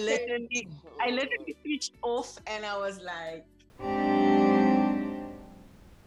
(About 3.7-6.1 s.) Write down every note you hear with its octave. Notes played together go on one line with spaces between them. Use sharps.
G#2 F#3 C4 D4 G4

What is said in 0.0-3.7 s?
literally. I literally switched off and I was like,